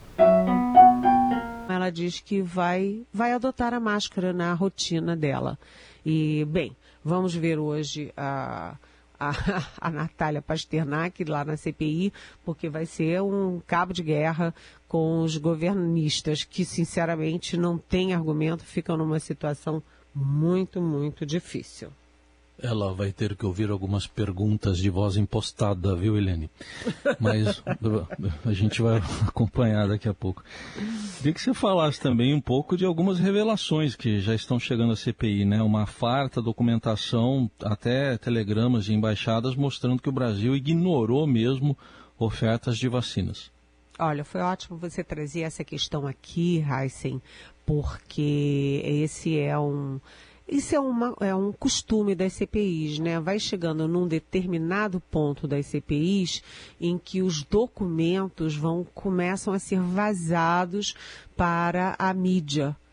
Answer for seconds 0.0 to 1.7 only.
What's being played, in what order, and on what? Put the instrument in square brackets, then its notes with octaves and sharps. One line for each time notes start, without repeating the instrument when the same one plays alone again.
[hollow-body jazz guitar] F#3 [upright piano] E5
[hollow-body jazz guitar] B3
[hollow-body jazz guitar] B2 [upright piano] F#5
[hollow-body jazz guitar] B2 [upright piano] G5
[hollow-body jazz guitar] A#3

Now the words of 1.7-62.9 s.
ela diz que vai vai adotar a máscara na rotina dela. E bem, vamos ver hoje a a, a Natália Pasternak lá na CPI, porque vai ser um cabo de guerra com os governistas que, sinceramente, não têm argumento, ficam numa situação muito, muito difícil. Ela vai ter que ouvir algumas perguntas de voz impostada, viu, Helene? Mas a gente vai acompanhar daqui a pouco. Queria que você falasse também um pouco de algumas revelações que já estão chegando à CPI, né? Uma farta documentação, até telegramas de embaixadas mostrando que o Brasil ignorou mesmo ofertas de vacinas. Olha, foi ótimo você trazer essa questão aqui, Heisen, porque esse é um isso é, uma, é um costume das CPIs, né? Vai chegando num determinado ponto das CPIs em que os documentos vão começam a ser vazados para a mídia.